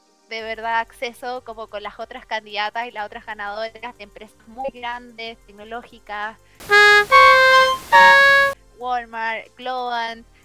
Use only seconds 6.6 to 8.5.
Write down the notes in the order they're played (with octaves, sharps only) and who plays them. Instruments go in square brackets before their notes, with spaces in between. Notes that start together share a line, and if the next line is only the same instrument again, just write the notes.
[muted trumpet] G#4
[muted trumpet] C5 [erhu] C#6
[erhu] C6
[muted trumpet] C#5 [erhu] A#5